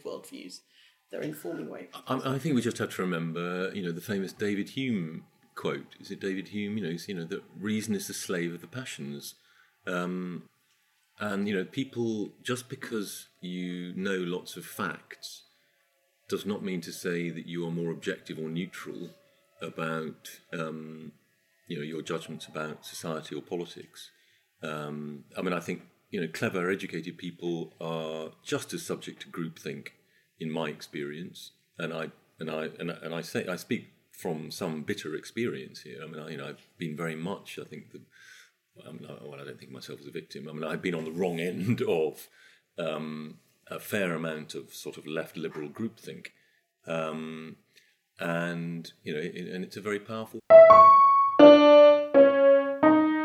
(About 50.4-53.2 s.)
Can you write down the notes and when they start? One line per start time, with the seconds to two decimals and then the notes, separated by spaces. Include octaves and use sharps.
50.50 E5
50.70 C#6
51.39 D4
52.14 C#4
52.83 D#4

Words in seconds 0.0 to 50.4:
worldviews that are informing way. I, I think we just have to remember, you know, the famous David Hume quote. Is it David Hume? You know, you know that reason is the slave of the passions. Um, and, you know, people, just because you know lots of facts, does not mean to say that you are more objective or neutral about, um, you know, your judgments about society or politics. Um, I mean, I think, you know, clever, educated people are just as subject to groupthink, in my experience. And I, and I, and I, and I say, I speak from some bitter experience here. I mean, I, you know, I've been very much, I think, the, I well, I don't think myself as a victim. I mean, I've been on the wrong end of um, a fair amount of sort of left liberal groupthink, um, and you know, it, and it's a very powerful